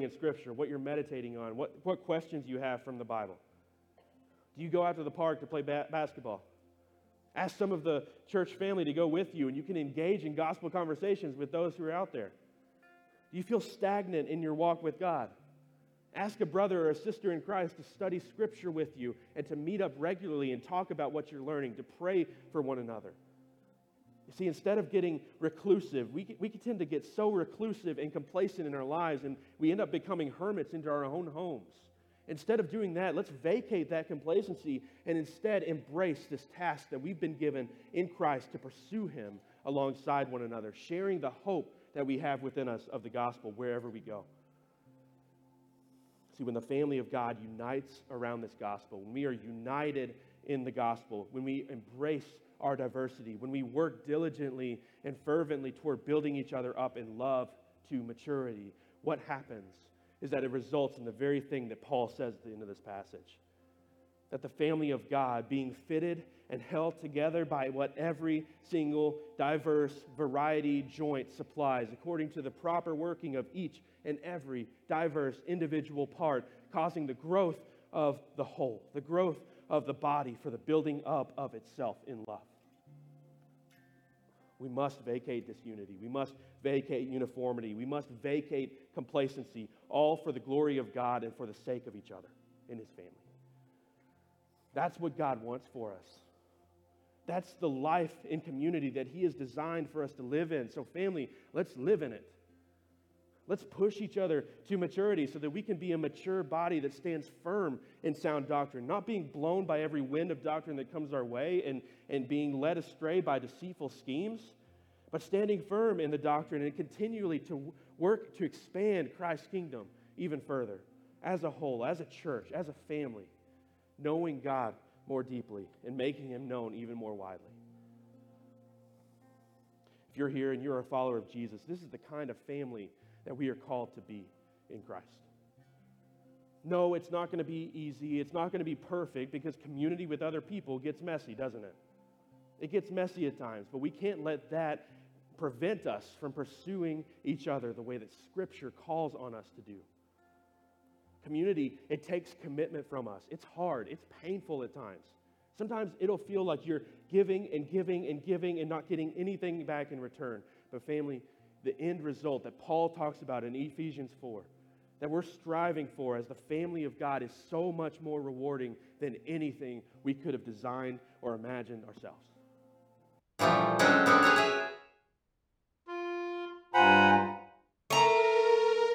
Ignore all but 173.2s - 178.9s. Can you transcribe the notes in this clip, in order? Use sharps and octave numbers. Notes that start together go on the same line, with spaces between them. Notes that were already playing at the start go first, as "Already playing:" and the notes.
A#2 E3 F3 G3 A3
D3 F#3 G#3 C4 C#4 A4
B3 C4 D4 F#4 A4
G#4 A#4 B4 C#5
G#4 E5
F4
G2 F4 C5 F#5 G#5 A#5 B5
A3 A#4 A#5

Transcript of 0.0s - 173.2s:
in Scripture, what you're meditating on, what, what questions you have from the Bible. Do you go out to the park to play ba- basketball? Ask some of the church family to go with you, and you can engage in gospel conversations with those who are out there. Do you feel stagnant in your walk with God? Ask a brother or a sister in Christ to study Scripture with you and to meet up regularly and talk about what you're learning, to pray for one another. You see, instead of getting reclusive, we, we tend to get so reclusive and complacent in our lives, and we end up becoming hermits into our own homes. Instead of doing that, let's vacate that complacency and instead embrace this task that we've been given in Christ to pursue Him alongside one another, sharing the hope that we have within us of the gospel wherever we go. See, when the family of God unites around this gospel, when we are united in the gospel, when we embrace our diversity, when we work diligently and fervently toward building each other up in love to maturity, what happens is that it results in the very thing that Paul says at the end of this passage that the family of God, being fitted and held together by what every single diverse variety joint supplies, according to the proper working of each and every diverse individual part, causing the growth of the whole, the growth of the body for the building up of itself in love. We must vacate disunity. We must vacate uniformity. We must vacate complacency, all for the glory of God and for the sake of each other in His family. That's what God wants for us. That's the life in community that He has designed for us to live in. So, family, let's live in it. Let's push each other to maturity so that we can be a mature body that stands firm in sound doctrine, not being blown by every wind of doctrine that comes our way and, and being led astray by deceitful schemes, but standing firm in the doctrine and continually to work to expand Christ's kingdom even further as a whole, as a church, as a family knowing God more deeply and making him known even more widely. If you're here and you're a follower of Jesus, this is the kind of family that we are called to be in Christ. No, it's not going to be easy. It's not going to be perfect because community with other people gets messy, doesn't it? It gets messy at times, but we can't let that prevent us from pursuing each other the way that Scripture calls on us to do. Community, it takes commitment from us. It's hard, it's painful at times. Sometimes it'll feel like you're giving and giving and giving and not getting anything back in return. But, family, the end result that Paul talks about in Ephesians 4, that we're striving for as the family of God, is so much more rewarding than anything we could have designed or imagined ourselves.